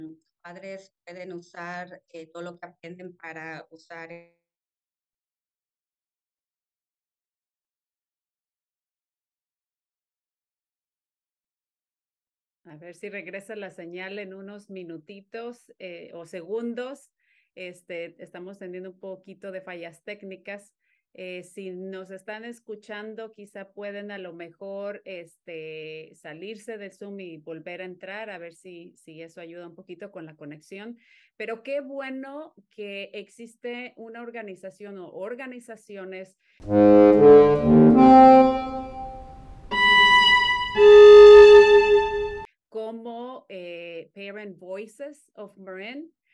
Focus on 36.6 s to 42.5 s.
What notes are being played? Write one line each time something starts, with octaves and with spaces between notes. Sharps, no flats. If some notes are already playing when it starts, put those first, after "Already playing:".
G#2
D3
D#2
C4
B5
G#4 A5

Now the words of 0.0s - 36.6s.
padres pueden usar eh, todo lo que aprenden para usar A ver si regresa la señal en unos minutitos eh, o segundos. Este, estamos teniendo un poquito de fallas técnicas. Eh, si nos están escuchando, quizá pueden a lo mejor este, salirse de Zoom y volver a entrar, a ver si, si eso ayuda un poquito con la conexión. Pero qué bueno que existe una organización o organizaciones